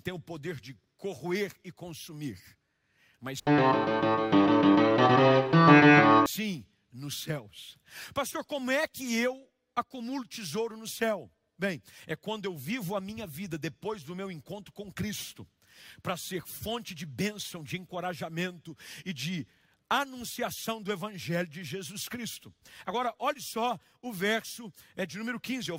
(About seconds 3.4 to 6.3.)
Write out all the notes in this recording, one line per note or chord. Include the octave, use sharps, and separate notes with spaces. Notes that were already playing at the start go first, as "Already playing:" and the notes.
D3
C3
A2
A2
A2
A2
G2
A2
G2
A2
B2
B2
C3
E3
D3
D3
A2